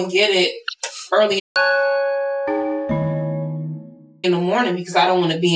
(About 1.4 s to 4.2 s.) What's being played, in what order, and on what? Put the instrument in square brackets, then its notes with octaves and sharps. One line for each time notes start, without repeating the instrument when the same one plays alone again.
[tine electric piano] C#5 G#5 A5 [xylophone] F#6
[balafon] D#4 G#4 G5
[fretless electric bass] D#3 A3 B3 [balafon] E4 D#5